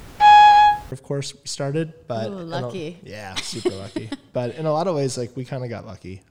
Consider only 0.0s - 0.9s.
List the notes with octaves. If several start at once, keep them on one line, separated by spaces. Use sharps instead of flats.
G#5